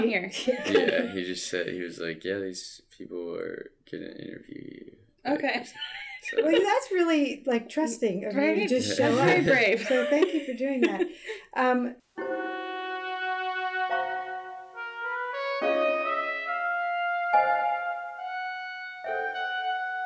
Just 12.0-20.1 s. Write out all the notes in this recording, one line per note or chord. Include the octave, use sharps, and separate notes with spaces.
E4 F#4 G4 C5
C5 F5 A#5 C#6
A#4
B4
C#5
C#4 F4 G#4 C#5 D#5 F5
E5
F5
C5 D#5 G#5
F#5
A4 C5 E5 G5
F#5
F#5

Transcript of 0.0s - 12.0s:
great." here. yeah, he just said he was like, yeah, these people are gonna interview you. Like, Okay. So- Well, that's really like trusting of you to Right? just show That's very up. brave. So thank you for doing that. Um,